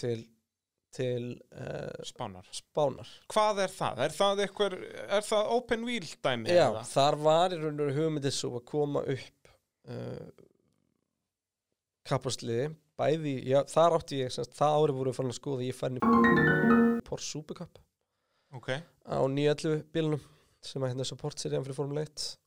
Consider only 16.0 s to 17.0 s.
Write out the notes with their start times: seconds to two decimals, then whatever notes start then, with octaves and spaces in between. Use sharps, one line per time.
16.02 A#3 C#6
16.13 C6
16.17 F2
16.24 A#6
16.32 D#3 A6
16.47 F#3 F#6
16.63 A#3
16.70 D#6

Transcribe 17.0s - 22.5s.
í Porsche Supercup. Ok, á 911 bílunum sem að hérna supportserían fyrir Formule 1